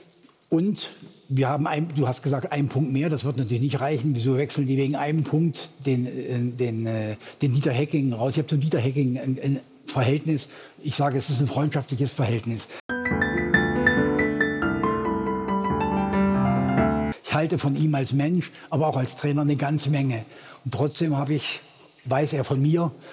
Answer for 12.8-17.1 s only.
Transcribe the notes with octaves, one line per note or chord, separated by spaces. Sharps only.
B3 G6
B6
D2
A6
F3 B6
D2 A6
B3
A6
D3
A3 B6
A3 A6
C2 F6
A3 C6
C2 B5
A3 B5
G3 B5
B5
D2
A5
G3
G5
G3
C3
F5
C4
F5
D2 E5